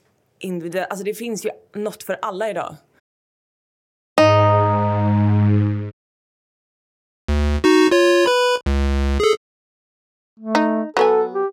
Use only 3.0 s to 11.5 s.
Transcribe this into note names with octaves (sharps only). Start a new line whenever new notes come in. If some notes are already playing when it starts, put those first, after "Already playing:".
G#2 D#4
D2
D#4 F#4
F4 C#5
B4 B5
C#2
G#4 A4
A3
D#4
F#3 B3 A4 G#5
G4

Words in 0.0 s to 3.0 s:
individuellt. Alltså det finns ju något för alla idag.